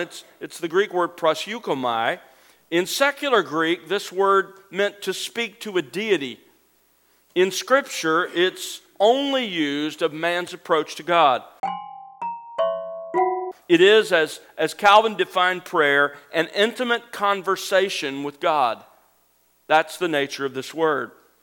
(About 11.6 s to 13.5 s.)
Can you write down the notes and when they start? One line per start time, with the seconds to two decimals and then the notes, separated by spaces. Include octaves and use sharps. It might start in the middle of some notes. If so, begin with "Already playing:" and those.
11.63 G5 G#5 C6
12.22 A#5
12.58 C#5 E5 C6 C#6
13.14 F4 F#4 F5 F#5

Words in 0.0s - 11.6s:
It's, it's the Greek word proseuchomai. In secular Greek, this word meant to speak to a deity. In Scripture, it's only used of man's approach to God.